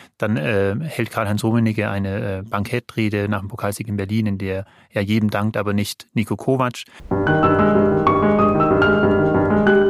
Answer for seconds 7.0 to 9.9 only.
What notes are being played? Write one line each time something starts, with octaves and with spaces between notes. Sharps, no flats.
G2
D#3 F#6
G2 E6
G#3 E6
G2
D#3
G2 C#6
G#3
G2 D#6
D#3
E6
G2
G#3 F6
G2
D#3
G2
G#3
G3 F#6